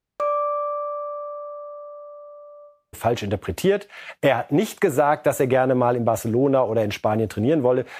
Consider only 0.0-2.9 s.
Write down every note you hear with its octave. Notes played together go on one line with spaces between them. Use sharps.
D5 D6